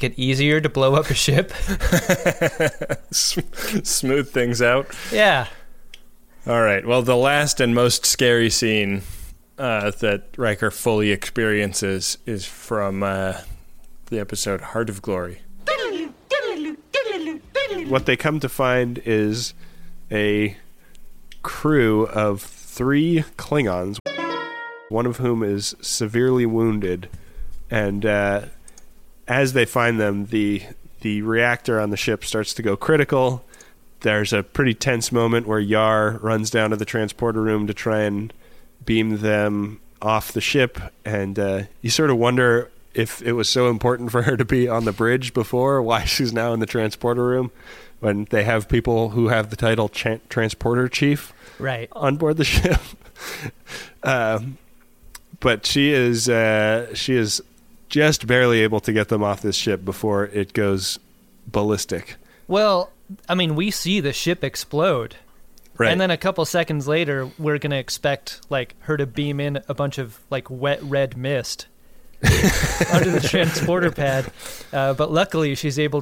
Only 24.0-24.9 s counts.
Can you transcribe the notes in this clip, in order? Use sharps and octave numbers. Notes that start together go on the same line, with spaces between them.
C#5
E4
A#4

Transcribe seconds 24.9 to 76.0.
one of whom is severely wounded, and uh, as they find them, the the reactor on the ship starts to go critical. There's a pretty tense moment where Yar runs down to the transporter room to try and beam them off the ship, and uh, you sort of wonder if it was so important for her to be on the bridge before, why she's now in the transporter room when they have people who have the title transporter chief Right. on board the ship. um, but she is uh, she is just barely able to get them off this ship before it goes ballistic. Well, I mean, we see the ship explode. Right. And then a couple seconds later, we're going to expect like her to beam in a bunch of like wet red mist under the transporter pad. Uh, but luckily, she's able